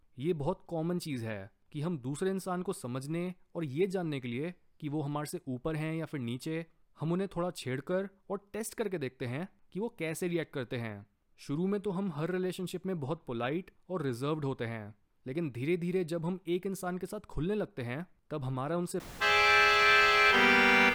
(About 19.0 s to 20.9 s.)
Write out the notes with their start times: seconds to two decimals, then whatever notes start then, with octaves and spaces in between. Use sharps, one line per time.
19.21 G#4 C5 D5 E5 G5 A5
20.32 G3 A#3 B3 G4 G5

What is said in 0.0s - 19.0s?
ये बहुत कॉमन चीज़ है। कि हम दूसरे इंसान को समझने और ये जानने के लिए कि वो हमारे से ऊपर हैं या फिर नीचे, हम उन्हें थोड़ा छेड़कर और टेस्ट करके देखते हैं कि वो कैसे रिएक्ट करते हैं। शुरू में तो हम हर रिलेशनशिप में बहुत पोलाइट और रिजर्व्ड होते हैं, लेकिन धीरे धीरे जब हम एक इंसान के साथ खुलने लगते हैं, तब हमारा उनसे